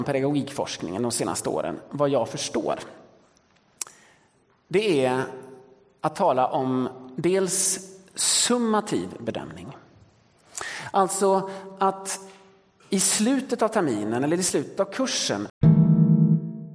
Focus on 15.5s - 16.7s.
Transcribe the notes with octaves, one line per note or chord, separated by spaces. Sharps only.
D#3 E3 G3 A3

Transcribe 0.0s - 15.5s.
pedagogikforskningen de senaste åren, vad jag förstår, det är att tala om dels summativ bedömning. Alltså att i slutet av terminen eller i slutet av kursen,